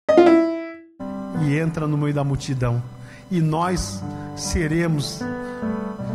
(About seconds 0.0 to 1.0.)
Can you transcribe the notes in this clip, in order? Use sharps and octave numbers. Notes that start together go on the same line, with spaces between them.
D#5
F4
E4